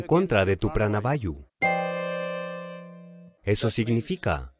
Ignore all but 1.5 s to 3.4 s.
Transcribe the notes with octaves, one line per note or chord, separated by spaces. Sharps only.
F3 B4 C5 D5 D#5 G5 C7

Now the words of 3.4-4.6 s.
Eso significa